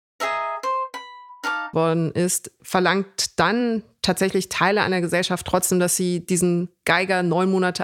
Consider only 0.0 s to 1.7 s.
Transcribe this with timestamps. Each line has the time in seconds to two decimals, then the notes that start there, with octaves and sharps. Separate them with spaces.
0.20 G#4 D#5 E5 A#5
0.63 C5
0.94 B5
1.44 D#4 F5 A5 D6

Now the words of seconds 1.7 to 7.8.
worden ist, verlangt dann tatsächlich Teile einer Gesellschaft trotzdem, dass sie diesen Geiger neun Monate